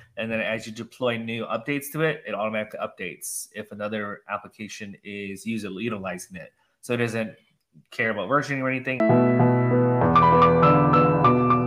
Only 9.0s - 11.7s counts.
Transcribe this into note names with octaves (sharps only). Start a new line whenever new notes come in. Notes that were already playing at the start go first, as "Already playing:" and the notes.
Already playing: A3 E4 E5
B2
B2
B3
E2
D6
B5
B3
D6
D3 E6
B3 E6
B2 D6
D6